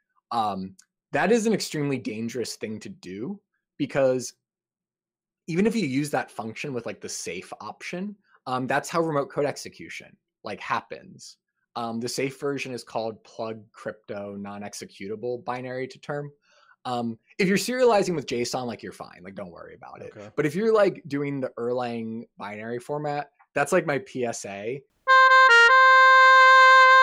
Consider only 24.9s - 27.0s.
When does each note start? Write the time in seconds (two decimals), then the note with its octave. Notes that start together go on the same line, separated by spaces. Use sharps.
25.08 C5
25.29 C5
25.49 A#4
25.69 C5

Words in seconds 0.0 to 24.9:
Um, that is an extremely dangerous thing to do because even if you use that function with like the safe option, um, that's how remote code execution like happens. Um, the safe version is called plug crypto non-executable binary to term. Um, if you're serializing with JSON, like you're fine, like don't worry about it. Okay. But if you're like doing the Erlang binary format, that's like my PSA.